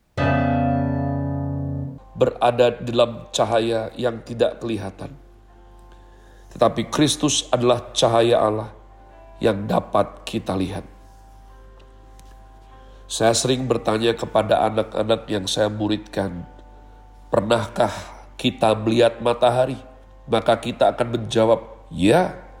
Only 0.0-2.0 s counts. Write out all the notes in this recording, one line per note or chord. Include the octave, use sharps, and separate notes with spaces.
F2 C#3 B3 D5 E5 A5